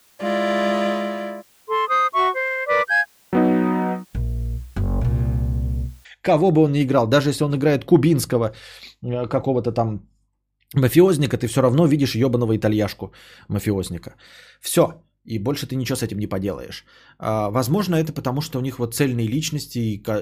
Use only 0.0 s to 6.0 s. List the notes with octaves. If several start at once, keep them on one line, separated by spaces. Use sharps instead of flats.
G#3 E4 F4 D5
A4 C6
C5 D#6
F#4 E5 C#6
C5
A#4 B4 D5 D6
F5 G#5 G6 G#6
F#3 B3 D#4
A#1
F#1
C2 A#2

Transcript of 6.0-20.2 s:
Кого бы он ни играл, даже если он играет кубинского э, какого-то там мафиозника, ты все равно видишь ебаного итальяшку мафиозника. Все. И больше ты ничего с этим не поделаешь. А, возможно, это потому, что у них вот цельные личности и